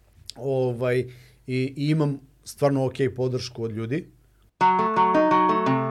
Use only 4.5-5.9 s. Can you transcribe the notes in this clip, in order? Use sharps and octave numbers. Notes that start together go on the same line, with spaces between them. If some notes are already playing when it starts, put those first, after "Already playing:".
F#3
A3
F#3
D#4
F#3
A3
C3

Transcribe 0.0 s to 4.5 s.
Ovaj, i, i imam stvarno ok podršku od ljudi.